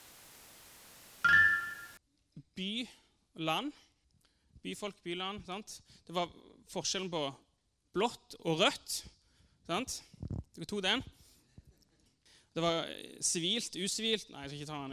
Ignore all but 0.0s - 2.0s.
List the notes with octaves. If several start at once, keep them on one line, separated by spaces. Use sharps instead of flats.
F6 G#6 A6